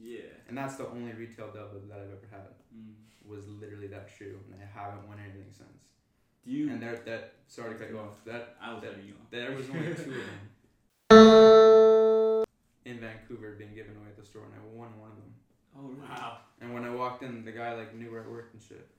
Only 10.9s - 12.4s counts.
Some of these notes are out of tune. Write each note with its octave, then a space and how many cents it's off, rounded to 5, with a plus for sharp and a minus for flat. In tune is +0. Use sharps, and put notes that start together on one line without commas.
A3 +5